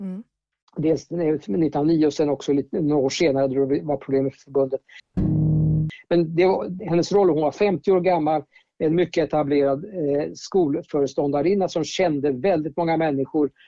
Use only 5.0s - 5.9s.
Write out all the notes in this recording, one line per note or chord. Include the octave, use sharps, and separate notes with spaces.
D1 D#3